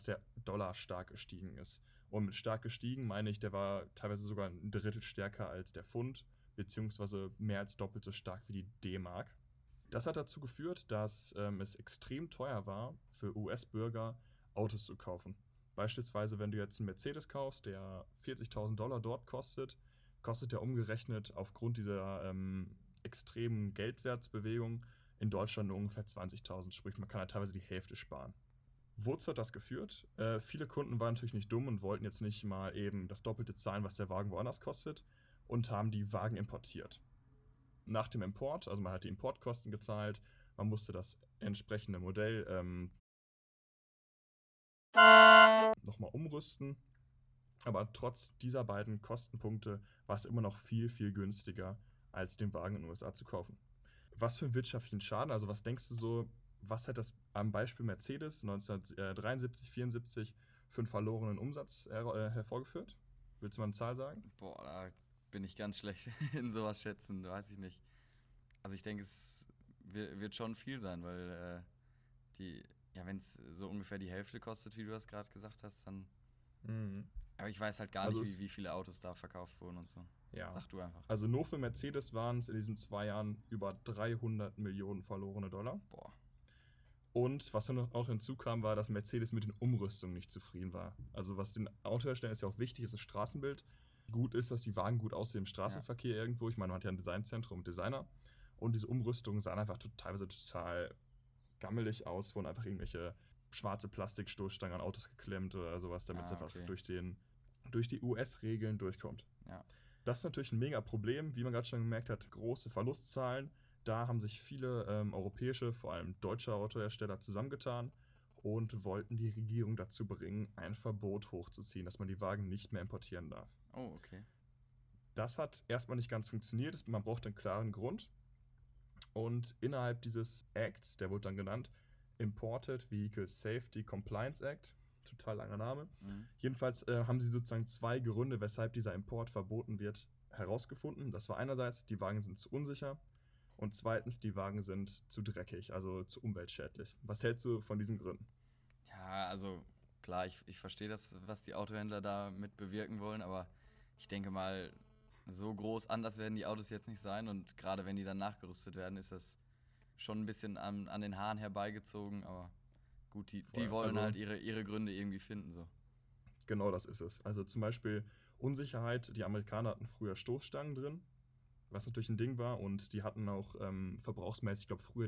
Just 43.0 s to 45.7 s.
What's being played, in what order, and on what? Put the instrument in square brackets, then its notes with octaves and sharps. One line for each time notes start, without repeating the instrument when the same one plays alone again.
[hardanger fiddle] A3 [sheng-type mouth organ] F5 C6 F#6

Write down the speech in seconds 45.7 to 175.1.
nochmal umrüsten, aber trotz dieser beiden Kostenpunkte war es immer noch viel, viel günstiger, als den Wagen in den USA zu kaufen. Was für einen wirtschaftlichen Schaden, also was denkst du so, was hat das am Beispiel Mercedes 1973, 74 für einen verlorenen Umsatz her äh, hervorgeführt? Willst du mal eine Zahl sagen? Boah, da bin ich ganz schlecht in sowas schätzen, weiß ich nicht. Also ich denke, es wird schon viel sein, weil äh, die, ja, wenn es so ungefähr die Hälfte kostet, wie du das gerade gesagt hast, dann. Mhm. Aber ich weiß halt gar also nicht, wie, wie viele Autos da verkauft wurden und so. Ja. Sag du einfach. Also nur für Mercedes waren es in diesen zwei Jahren über 300 Millionen verlorene Dollar. Boah. Und was dann auch hinzukam, war, dass Mercedes mit den Umrüstungen nicht zufrieden war. Also was den Autoherstellern ist ja auch wichtig, ist das Straßenbild. Gut ist, dass die Wagen gut aussehen im Straßenverkehr ja. irgendwo. Ich meine, man hat ja ein Designzentrum mit Designer. Und diese Umrüstungen sahen einfach teilweise total gammelig aus, wurden einfach irgendwelche schwarze Plastikstoßstangen an Autos geklemmt oder sowas, damit es ah, einfach durch, den, durch die US-Regeln durchkommt. Ja. Das ist natürlich ein mega Problem, wie man gerade schon gemerkt hat, große Verlustzahlen da haben sich viele ähm, europäische, vor allem deutsche Autohersteller zusammengetan und wollten die Regierung dazu bringen, ein Verbot hochzuziehen, dass man die Wagen nicht mehr importieren darf. Oh, okay. Das hat erstmal nicht ganz funktioniert. Man braucht einen klaren Grund. Und innerhalb dieses Acts, der wurde dann genannt Imported Vehicle Safety Compliance Act, total langer Name. Mhm. Jedenfalls äh, haben sie sozusagen zwei Gründe, weshalb dieser Import verboten wird, herausgefunden. Das war einerseits, die Wagen sind zu unsicher und zweitens, die Wagen sind zu dreckig, also zu umweltschädlich. Was hältst du von diesen Gründen? Ja, also klar, ich, ich verstehe das, was die Autohändler damit bewirken wollen, aber ich denke mal, so groß anders werden die Autos jetzt nicht sein und gerade wenn die dann nachgerüstet werden, ist das schon ein bisschen an, an den Haaren herbeigezogen, aber gut, die, die wollen also, halt ihre, ihre Gründe irgendwie finden. So. Genau das ist es. Also zum Beispiel Unsicherheit, die Amerikaner hatten früher Stoßstangen drin, was natürlich ein Ding war. Und die hatten auch ähm, verbrauchsmäßig, ich glaube, früher